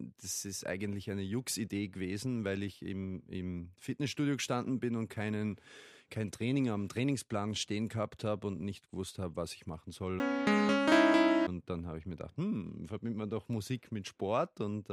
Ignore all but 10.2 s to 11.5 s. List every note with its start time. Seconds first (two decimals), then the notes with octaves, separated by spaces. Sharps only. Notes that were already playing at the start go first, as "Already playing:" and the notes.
Already playing: B3 C#4
10.47 G#3
10.69 C#4
10.87 D#4
10.92 E4
11.14 E4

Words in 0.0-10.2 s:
das ist eigentlich eine Jux-Idee gewesen, weil ich im, im Fitnessstudio gestanden bin und keinen, kein Training am Trainingsplan stehen gehabt habe und nicht gewusst habe, was ich machen soll.